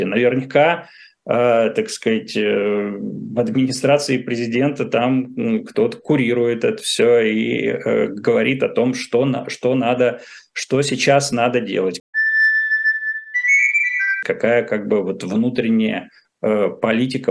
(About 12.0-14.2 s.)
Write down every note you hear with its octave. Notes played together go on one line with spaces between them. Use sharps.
A6
B6
C#7
D7
D7
B6
G6